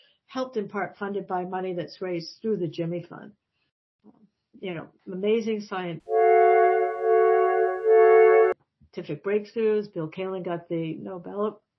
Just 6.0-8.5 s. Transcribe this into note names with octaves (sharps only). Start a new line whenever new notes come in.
F#4 A4 C#5 F5
F#4 A4 C#5 F5
F#4 A4 C#5 F5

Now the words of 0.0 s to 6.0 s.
helped in part funded by money that's raised through the Jimmy Fund. You know, amazing